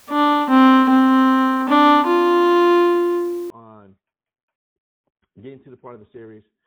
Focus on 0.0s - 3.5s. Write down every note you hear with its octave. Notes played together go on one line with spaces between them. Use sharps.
D4
C4
C4
D4
F4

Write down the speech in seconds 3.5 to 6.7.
on getting to the part of the series